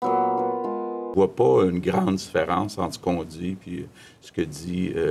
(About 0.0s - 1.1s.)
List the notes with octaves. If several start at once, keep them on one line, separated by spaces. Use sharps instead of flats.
A#2 F#3 B3
F4 B4
G#3 F4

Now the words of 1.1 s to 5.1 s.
vois pas une grande différence entre ce qu'on dit et ce que dit